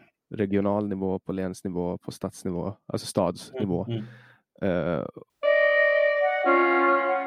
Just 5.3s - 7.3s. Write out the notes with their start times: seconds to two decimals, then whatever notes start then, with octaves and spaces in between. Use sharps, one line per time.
5.43 D5 D#5
6.22 F#5
6.46 C#4 F4
7.07 F#5